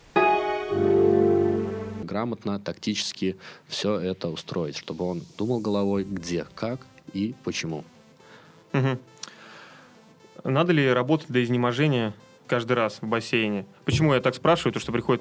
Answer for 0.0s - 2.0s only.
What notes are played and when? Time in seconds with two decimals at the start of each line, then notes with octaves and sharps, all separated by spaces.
0.16 F#4 G#4 D#5 E5 F#5 G#5 C#6
0.69 G2 D3 A3 F4 G4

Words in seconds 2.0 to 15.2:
грамотно, тактически все это устроить, чтобы он думал головой, где, как и почему. Мгм. Надо ли работать до изнеможения каждый раз в бассейне? Почему я так спрашиваю? То, что приходят